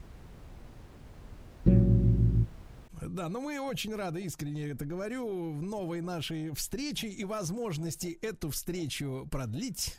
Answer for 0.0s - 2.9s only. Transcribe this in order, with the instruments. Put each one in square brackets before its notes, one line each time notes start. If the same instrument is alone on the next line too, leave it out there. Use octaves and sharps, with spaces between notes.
[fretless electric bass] A1 A#2 F#3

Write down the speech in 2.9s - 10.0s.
Да, ну мы очень рады, искренне это говорю, в новой нашей встрече и возможности эту встречу продлить.